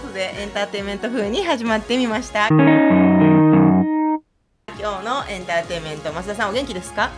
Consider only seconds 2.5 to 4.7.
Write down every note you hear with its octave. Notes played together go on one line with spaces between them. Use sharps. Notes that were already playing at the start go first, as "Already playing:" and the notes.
Already playing: D#3
C#4
D#4
F#2
D#3
F#2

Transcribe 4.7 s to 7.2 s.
今日のエンターテインメント増田さんお元気ですか？